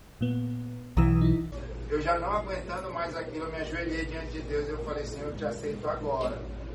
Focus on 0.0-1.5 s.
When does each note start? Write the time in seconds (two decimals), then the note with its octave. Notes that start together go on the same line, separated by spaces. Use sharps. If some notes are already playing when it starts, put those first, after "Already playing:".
0.21 A#2 B3
0.97 B1 E3 A#5 D#6 E6
1.21 D#4 E4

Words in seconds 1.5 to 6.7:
eu já não aguentando mais aquilo, eu me ajoelhei diante de Deus e eu falei: Senhor, eu te aceito agora